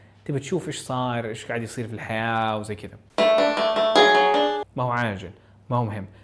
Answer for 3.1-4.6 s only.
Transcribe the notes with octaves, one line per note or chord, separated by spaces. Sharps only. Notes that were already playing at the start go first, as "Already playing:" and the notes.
A3
D4
A3
A3
F#3 G#4
F#3
D4